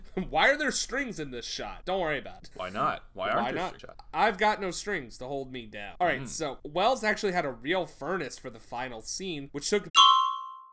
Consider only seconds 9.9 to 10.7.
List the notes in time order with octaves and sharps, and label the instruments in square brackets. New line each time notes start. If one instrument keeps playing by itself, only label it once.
[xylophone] C6 C#6 E6 F7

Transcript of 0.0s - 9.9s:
Why are there strings in this shot? Don't worry about it. Why not? Why aren't Why there not? shots? I've got no strings to hold me down. All right, so Welles actually had a real furnace for the final scene, which took